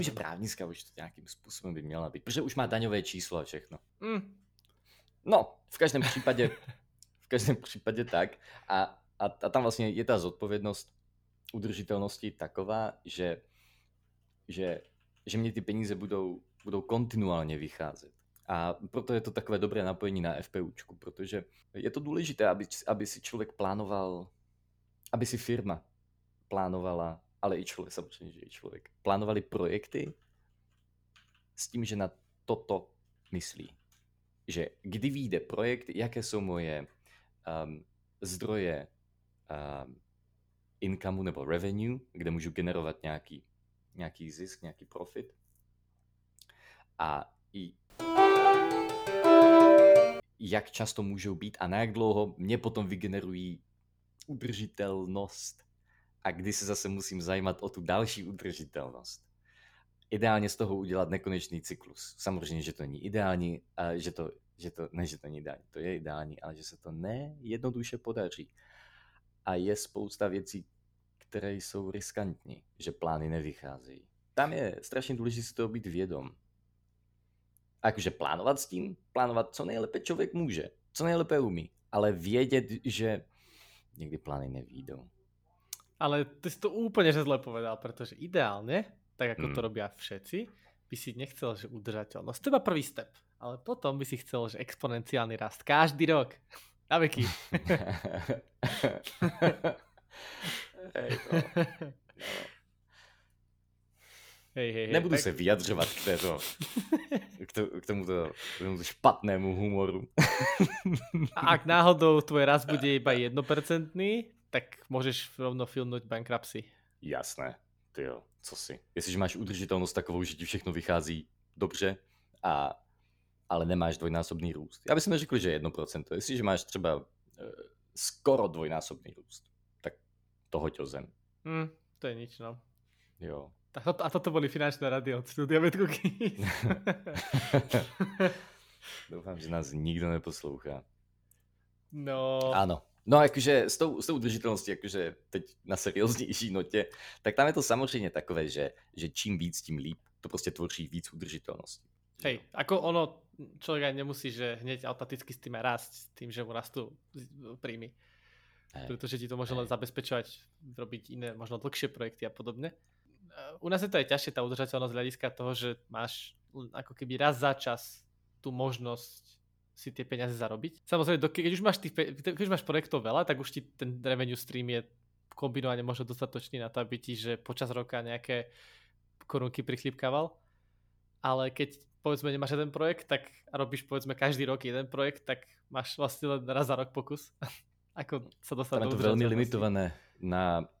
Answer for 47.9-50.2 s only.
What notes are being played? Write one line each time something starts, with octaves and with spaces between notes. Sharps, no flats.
E4
A3 G4
E3
E3
A4
A4
G3
G3 E4
G3
G3
A#3
A#3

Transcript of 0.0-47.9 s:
že právnická už to nějakým způsobem by měla být, protože už má daňové číslo a všechno. Hmm. No, v každém případě, v každém případě tak. A, a, a tam vlastně je ta zodpovědnost udržitelnosti taková, že, že, že mě ty peníze budou, budou kontinuálně vycházet. A proto je to takové dobré napojení na FPUčku, protože je to důležité, aby, aby si člověk plánoval, aby si firma plánovala, ale i člověk, samozřejmě, že i člověk, plánovali projekty s tím, že na toto myslí. Že kdy vyjde projekt, jaké jsou moje um, zdroje um, income nebo revenue, kde můžu generovat nějaký, nějaký zisk, nějaký profit. A i